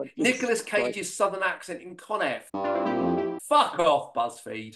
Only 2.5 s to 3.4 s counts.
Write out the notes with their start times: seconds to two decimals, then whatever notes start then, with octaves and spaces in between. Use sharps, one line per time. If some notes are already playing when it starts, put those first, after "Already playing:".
2.54 G2
2.64 D4 F4
2.75 C4 E4
2.85 A#2 E4 G4
3.02 F2
3.17 E4 G4